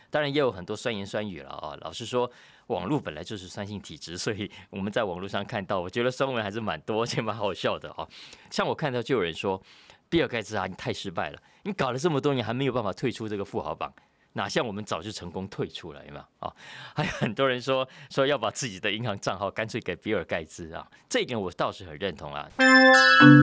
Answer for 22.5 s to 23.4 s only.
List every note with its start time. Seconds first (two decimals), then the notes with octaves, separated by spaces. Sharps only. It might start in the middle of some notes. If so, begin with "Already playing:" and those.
22.59 C4 C5 A6
22.93 E6 F#6 G#6
23.20 C#3 B3 D4